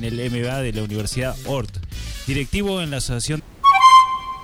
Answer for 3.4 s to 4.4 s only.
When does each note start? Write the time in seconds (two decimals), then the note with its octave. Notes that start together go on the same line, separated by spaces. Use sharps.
3.64 C#6
3.72 G5
3.79 C6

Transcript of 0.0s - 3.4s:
el MBA de la Universidad Ort. Directivo en la Asociación